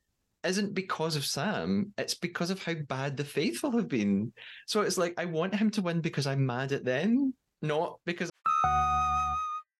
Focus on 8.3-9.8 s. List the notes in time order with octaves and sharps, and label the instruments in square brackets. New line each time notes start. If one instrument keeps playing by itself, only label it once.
[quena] D#6 [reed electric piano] E6
[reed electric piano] D2 F#5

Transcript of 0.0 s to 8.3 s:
isn't because of Sam, it's because of how bad the faithful have been. So it's like I want him to win because I'm mad at them, not because